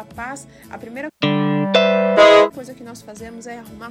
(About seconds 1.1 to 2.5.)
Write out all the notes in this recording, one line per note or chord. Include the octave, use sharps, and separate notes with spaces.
D3 G3
B4 C5 E5
G#3 E4 D#5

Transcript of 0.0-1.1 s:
paz, a primeira